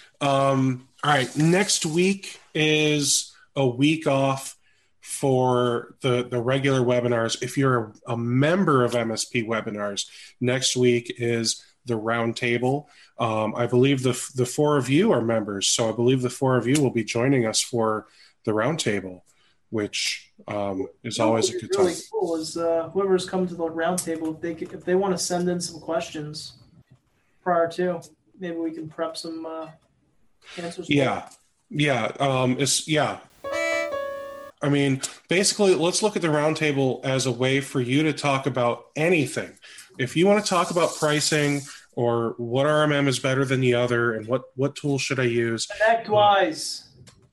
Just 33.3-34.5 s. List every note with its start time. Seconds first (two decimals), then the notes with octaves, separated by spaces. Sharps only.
33.44 C#5
33.51 E4 D5
33.72 D5
33.92 C#5